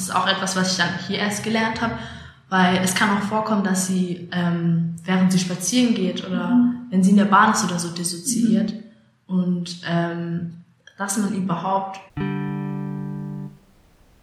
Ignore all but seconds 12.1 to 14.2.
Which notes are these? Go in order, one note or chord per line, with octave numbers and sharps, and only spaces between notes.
D3 G3